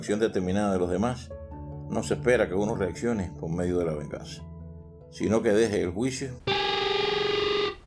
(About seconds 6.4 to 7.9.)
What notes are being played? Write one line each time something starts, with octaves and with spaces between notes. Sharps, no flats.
G4 G#4